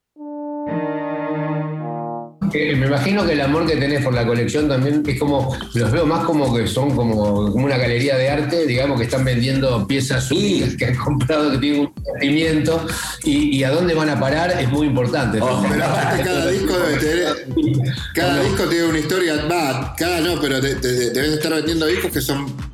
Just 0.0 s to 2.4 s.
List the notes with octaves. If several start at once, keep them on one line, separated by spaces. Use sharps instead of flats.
D4
D#3
A#2